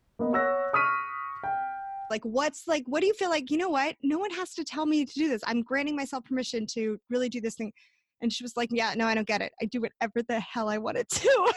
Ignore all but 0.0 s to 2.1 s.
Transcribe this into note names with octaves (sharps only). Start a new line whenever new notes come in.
A#3 B3 D#5
C#5 F#5 E6 F#6 A#6
C#6 D#6 F6 B6 D#7
G5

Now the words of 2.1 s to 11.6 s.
Like, what's like, what do you feel like, you know what? No one has to tell me to do this. I'm granting myself permission to really do this thing. And she was like, Yeah, no, I don't get it. I do whatever the hell I want to do.